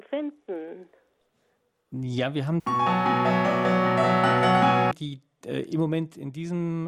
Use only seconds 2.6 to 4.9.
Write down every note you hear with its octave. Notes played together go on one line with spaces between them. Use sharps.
B2 C#6
G#5
F#3 A5
B2 G#5
F#3 E5
B2 D5
F#3
B2
E5
F#3
B2 F#5
F#3 F#5
F#5
B2 G#5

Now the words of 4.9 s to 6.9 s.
die äh, im Moment in diesem